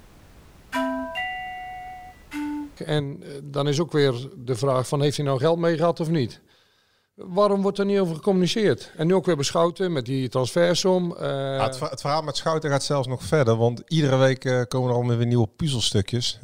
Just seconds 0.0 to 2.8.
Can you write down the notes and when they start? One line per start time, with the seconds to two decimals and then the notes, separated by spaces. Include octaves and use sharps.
0.73 C4 E5 B5 G6
1.15 F#5 B6 F7
2.32 D4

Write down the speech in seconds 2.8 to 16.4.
En dan is ook weer de vraag van heeft hij nou geld mee gehad of niet? Waarom wordt er niet over gecommuniceerd? En nu ook weer beschoten met die transfersom. eh, Ja, het, ver- het verhaal met Schouten gaat zelfs nog verder, want iedere week eh, komen er allemaal weer nieuwe puzzelstukjes.